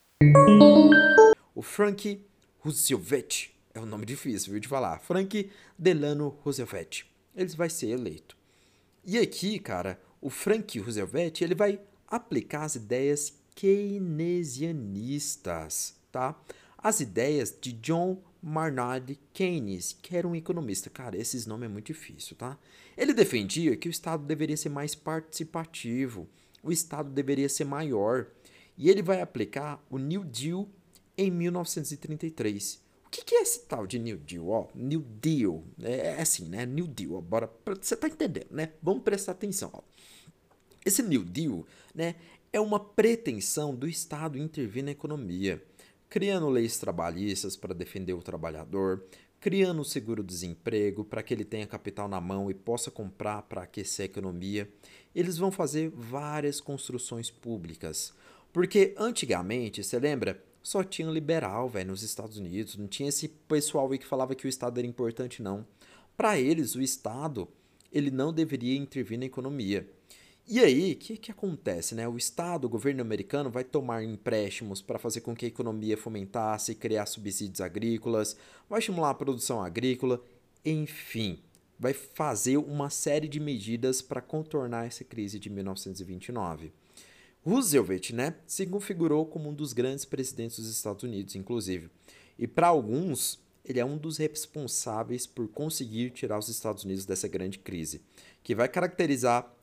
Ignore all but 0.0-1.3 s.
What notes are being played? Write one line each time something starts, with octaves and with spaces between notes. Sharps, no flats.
D3
C#5
G#3
D4
D#4
G6
A4